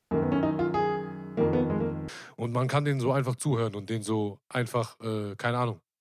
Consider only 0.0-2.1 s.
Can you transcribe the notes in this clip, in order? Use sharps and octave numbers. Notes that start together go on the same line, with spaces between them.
F#2 D#3 A#3
B3
C#4
D#4
F4
G#4
F2 D#3 A#3
B3
G#3
A#3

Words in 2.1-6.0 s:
und man kann denen so einfach zuhören und denen so einfach, äh, keine Ahnung,